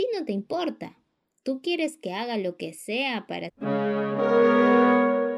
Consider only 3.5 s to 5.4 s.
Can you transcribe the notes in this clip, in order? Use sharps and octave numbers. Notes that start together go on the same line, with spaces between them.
C#3 G#3
B3 A#4 C#5